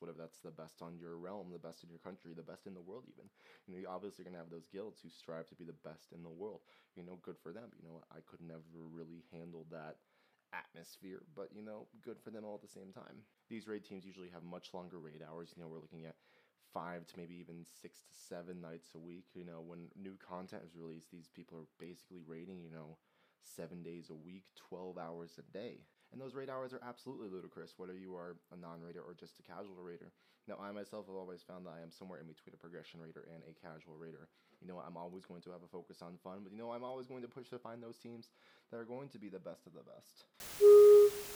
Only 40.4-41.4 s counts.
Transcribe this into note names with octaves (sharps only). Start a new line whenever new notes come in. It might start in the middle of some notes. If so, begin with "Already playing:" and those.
G#4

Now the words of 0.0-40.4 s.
whatever that's the best on your realm, the best in your country, the best in the world, even. You know, you obviously going to have those guilds who strive to be the best in the world. You know, good for them. You know, I could never really handle that atmosphere, but you know, good for them all at the same time. These raid teams usually have much longer raid hours. You know, we're looking at five to maybe even six to seven nights a week. You know, when new content is released, these people are basically raiding, you know, seven days a week, 12 hours a day. And those raid hours are absolutely ludicrous, whether you are a non raider or just a casual raider. Now, I myself have always found that I am somewhere in between a progression raider and a casual raider. You know, I'm always going to have a focus on fun, but you know, I'm always going to push to find those teams that are going to be the best of the best.